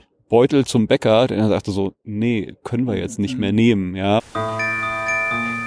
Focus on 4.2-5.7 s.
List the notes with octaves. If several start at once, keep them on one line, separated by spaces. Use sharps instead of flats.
A2 D#6
A6 D7
D#6
A6 D7
A#2 D#6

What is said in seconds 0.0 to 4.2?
Beutel zum Bäcker, der sagte so, nee, können wir jetzt nicht mehr nehmen, ja.